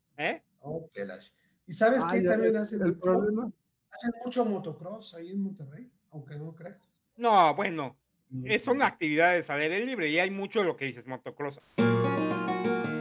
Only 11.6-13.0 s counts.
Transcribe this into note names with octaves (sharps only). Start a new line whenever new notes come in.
A#2 F#3 A#3
C#4
D#4
F4
F#4
A#3
D#3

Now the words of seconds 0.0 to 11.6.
¿Eh? Okay, las... ¿Y sabes Ah, qué también hacen? El mucho? problema. Hacen mucho motocross ahí en Monterrey, aunque no creas. No, bueno, eh, son actividades al aire libre y hay mucho de lo que dices, motocross.